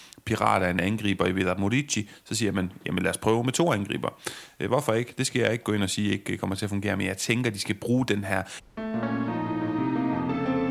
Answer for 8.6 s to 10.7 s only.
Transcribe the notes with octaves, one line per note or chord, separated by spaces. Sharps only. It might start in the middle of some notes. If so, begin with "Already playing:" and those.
A3
A#2
C#4
A#2
F3 D#4
A2
A2
C3
A#3
F2
C#3 A4
C4